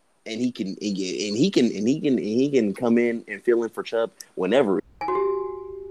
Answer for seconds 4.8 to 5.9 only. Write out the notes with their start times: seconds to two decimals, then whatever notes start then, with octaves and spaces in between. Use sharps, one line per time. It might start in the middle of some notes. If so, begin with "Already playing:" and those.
5.01 G#5
5.08 F#4
5.15 G4